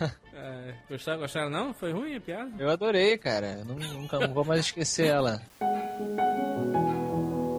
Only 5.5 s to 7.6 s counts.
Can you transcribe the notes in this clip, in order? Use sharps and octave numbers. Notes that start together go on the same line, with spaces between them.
G#3 F#5
G#3
G#3
G#3 F#5
C#4
B2
E2 G#5
B3
E2
B3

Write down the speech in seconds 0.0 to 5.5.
É, gostaram, gostaram não? Foi ruim a piada? Eu adorei, cara. Eu não- nunca não vou mais esquecer ela.